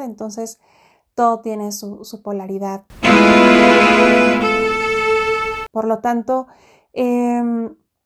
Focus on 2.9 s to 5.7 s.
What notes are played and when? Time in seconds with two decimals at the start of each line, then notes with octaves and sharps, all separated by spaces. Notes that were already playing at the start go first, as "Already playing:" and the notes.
3.03 G#3 A3 B3 E4 F4 B4
4.40 A4